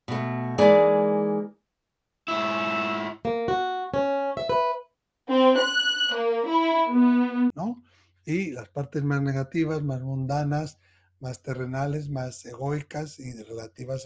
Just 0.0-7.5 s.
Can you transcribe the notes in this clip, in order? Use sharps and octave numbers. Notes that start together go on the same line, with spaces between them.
B2 A3
E3 G#3 A#3 D#4 G#4 D5
G#2 E4 E6
A#3
F#4
C#4
E5
B4
C4
F#6
A#3
E4
B3